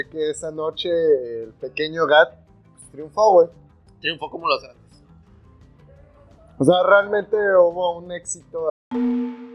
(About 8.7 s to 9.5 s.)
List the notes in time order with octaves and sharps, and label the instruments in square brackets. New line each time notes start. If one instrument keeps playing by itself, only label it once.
[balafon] B3 A#4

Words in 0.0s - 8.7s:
que esa noche el pequeño Gat triunfó, güey. Triunfó como los grandes. O sea, realmente hubo un éxito